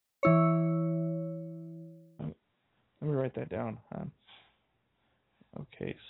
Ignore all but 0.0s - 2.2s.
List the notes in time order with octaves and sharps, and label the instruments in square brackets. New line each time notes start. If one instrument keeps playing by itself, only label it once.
[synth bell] E3 E4 C#5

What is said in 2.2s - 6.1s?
Let me, write that down. Okay,